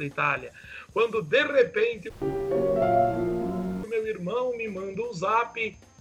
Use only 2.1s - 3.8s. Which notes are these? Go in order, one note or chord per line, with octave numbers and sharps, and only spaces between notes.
C#3 G4
F#3 A#3 C#5
E5
A#2 F5
F3 A#3
F#2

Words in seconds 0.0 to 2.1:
Itália. Quando de repente